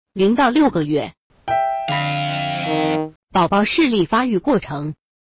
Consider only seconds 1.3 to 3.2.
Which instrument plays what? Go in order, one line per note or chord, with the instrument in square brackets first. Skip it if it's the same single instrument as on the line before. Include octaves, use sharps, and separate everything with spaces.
[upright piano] E5 G5
[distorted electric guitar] F2 F5 [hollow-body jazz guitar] D3 B5
[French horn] D#3